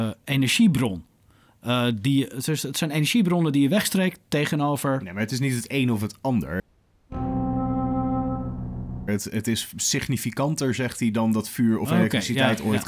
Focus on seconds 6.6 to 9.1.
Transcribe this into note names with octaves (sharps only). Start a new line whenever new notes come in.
D#1 B1 B2 C4